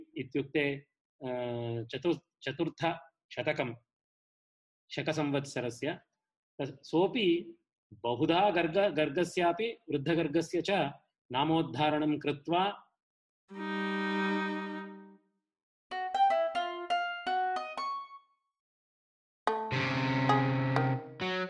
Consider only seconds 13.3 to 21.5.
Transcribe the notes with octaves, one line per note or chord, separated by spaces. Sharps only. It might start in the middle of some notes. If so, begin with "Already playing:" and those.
G3 D#4
F#4
G5
E4
F4
F5
F#4
D#5
C#6
A3
C3 C#4
G#4
D#3
F#3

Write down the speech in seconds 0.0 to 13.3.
इत्युक्ते चतुर् चतुर्थशतकं शकसंवत्सरस्य सोऽपि बहुधा गर्ग, गर्गस्यापि वृद्धगर्गस्य च नामोद्धारणं कृत्वा